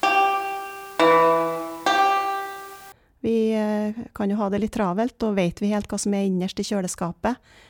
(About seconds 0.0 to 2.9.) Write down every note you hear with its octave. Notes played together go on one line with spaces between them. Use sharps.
G4
E3
G4